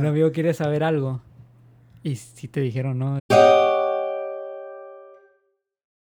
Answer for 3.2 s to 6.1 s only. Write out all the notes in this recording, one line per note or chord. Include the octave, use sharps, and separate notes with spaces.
G4 C#5 D#5 F5 F#5